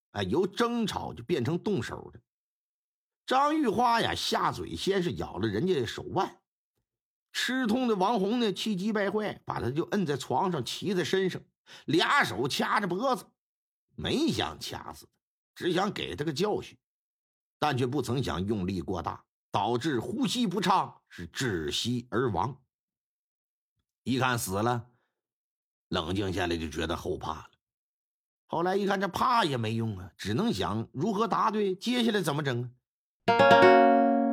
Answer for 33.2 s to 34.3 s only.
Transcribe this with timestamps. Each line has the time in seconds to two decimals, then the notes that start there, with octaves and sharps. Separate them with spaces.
33.28 A#3
33.39 C#4
33.51 A#3
33.62 F#4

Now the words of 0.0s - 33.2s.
哎，由争吵就变成动手的。”张玉花呀，下嘴先是咬了人家手腕。吃痛的王红呢，气急败坏，把他就摁在床上，骑在身上，俩手掐着脖子，没想掐死他，只想给他个教训，但却不曾想用力过大，导致呼吸不畅，是窒息而亡。一看死了，冷静下来就觉得后怕了。后来一看这怕也没用啊，只能想如何答对，接下来怎么整啊？